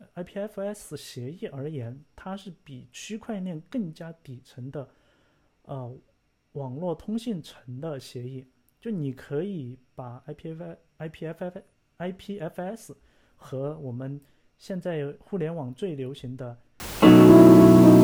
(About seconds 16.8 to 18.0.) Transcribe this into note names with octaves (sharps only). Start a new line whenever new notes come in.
B2 F#3 A3 C#4 D#4
E4
E4
D#4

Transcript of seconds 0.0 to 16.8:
IPFS 协议而言，它是比区块链更加底层的 呃网络通信层的协议。就你可以把 IPF IPFS IPFS 和我们现在互联网最流行的